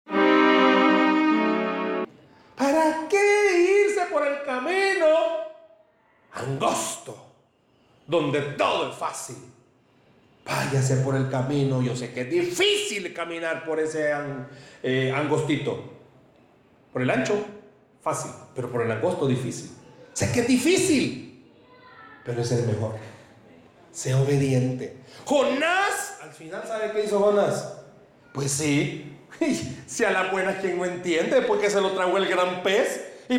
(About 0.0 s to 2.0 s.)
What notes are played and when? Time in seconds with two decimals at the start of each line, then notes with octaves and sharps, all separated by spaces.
0.11 G3 C4 D#4
1.28 F#3 A3 C#4